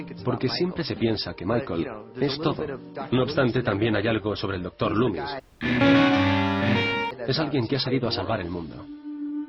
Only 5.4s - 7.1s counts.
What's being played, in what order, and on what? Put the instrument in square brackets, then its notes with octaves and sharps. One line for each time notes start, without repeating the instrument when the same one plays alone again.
[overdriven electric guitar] D#2 B2
[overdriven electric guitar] A#2 E3 [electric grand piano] C#4
[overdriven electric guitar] D#4 F#4
G2 D4
G#2 B2
A#4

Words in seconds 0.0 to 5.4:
porque siempre se piensa que Michael es todo. No obstante, también hay algo sobre el Dr. Loomis.